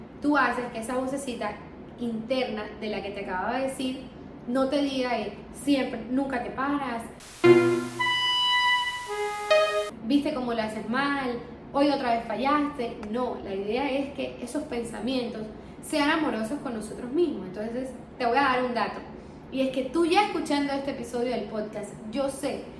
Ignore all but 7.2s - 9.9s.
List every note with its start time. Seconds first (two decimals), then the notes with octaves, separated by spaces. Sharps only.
7.44 B2 F4
8.00 B5
9.07 G#4
9.51 D#5